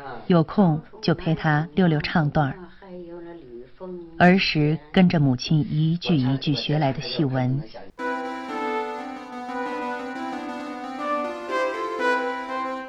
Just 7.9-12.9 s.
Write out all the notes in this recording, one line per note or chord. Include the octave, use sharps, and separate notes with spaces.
C4 E4 B4
C4 E4
B3 D4 A4
C4
B3
B3
C4 B4
B3 D4
B3 D4
C4
C4 E4
B3 D4
B3 D4
C4
B3
C4
B3 D4 D5
D4 F4
E4 G4 C5
F4 A4
C4 E4 B4
C4 C5
C4